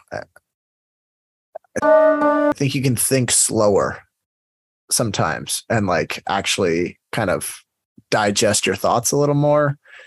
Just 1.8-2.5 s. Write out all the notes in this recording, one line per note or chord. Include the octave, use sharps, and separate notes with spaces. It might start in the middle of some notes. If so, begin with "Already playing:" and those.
D4 D#5
D4 D5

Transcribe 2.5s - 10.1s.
think you can think slower sometimes and like actually kind of digest your thoughts a little more